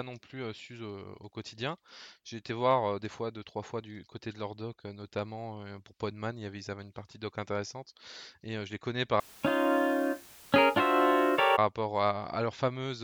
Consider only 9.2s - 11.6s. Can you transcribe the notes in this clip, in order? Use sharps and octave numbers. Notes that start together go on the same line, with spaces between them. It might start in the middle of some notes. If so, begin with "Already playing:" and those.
C#4 D#4 F4
C#4 G#4 A#4
D4 F4 F#4 C5 E5
G4 A4 A#4 C#5 D5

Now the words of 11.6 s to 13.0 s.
rapport à, leur fameuse